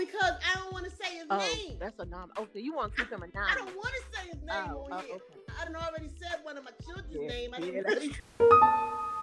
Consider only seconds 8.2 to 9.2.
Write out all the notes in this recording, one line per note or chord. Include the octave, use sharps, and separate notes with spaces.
A#4
D#6
A5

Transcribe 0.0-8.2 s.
because I don't want to say his oh, name. That's a nom. Okay, you want to keep him a nom. I don't want to say his name oh, on oh, here. Okay. I done already said one of my children's yeah, name. I didn't yeah, really